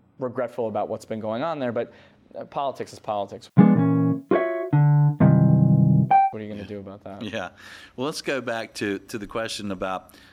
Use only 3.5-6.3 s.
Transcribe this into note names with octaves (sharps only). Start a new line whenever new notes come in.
F3 G#3 B3 D4
A#2 E3 C#4
F4 F#4 B4 C#5 E5
D3
G2 C3 D#3 E3 F#3
G5